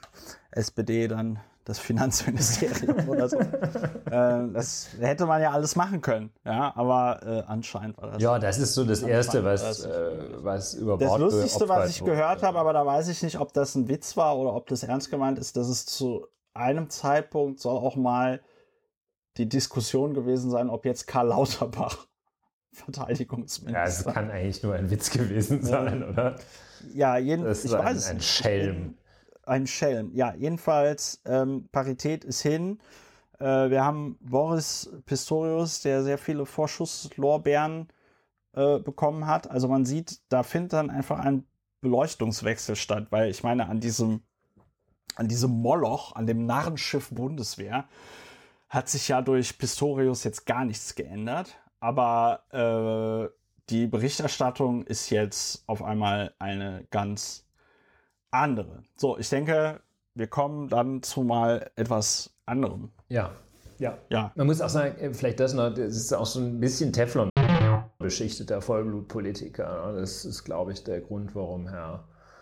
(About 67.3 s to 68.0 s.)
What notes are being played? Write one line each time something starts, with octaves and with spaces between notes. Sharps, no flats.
C#3
A#2
F3
E3
A2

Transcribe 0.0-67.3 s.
SPD dann das Finanzministerium oder so. äh, das hätte man ja alles machen können, ja, aber äh, anscheinend war das. Ja, das ist so das Erste, was, äh, was über Das Lustigste, was ich gehört habe, aber da weiß ich nicht, ob das ein Witz war oder ob das ernst gemeint ist, dass es zu einem Zeitpunkt soll auch mal die Diskussion gewesen sein, ob jetzt Karl Lauterbach Verteidigungsminister. Ja, es kann eigentlich nur ein Witz gewesen sein, ja. oder? Ja, jeden, das ist ich ein, weiß ein Schelm ein Schelm. Ja, jedenfalls, ähm, Parität ist hin. Äh, wir haben Boris Pistorius, der sehr viele Vorschusslorbeeren äh, bekommen hat. Also man sieht, da findet dann einfach ein Beleuchtungswechsel statt, weil ich meine, an diesem, an diesem Moloch, an dem Narrenschiff Bundeswehr, hat sich ja durch Pistorius jetzt gar nichts geändert. Aber äh, die Berichterstattung ist jetzt auf einmal eine ganz andere. So, ich denke, wir kommen dann zu mal etwas anderem. Ja. Ja. ja. Man muss auch sagen, äh, vielleicht das noch, das ist auch so ein bisschen Teflon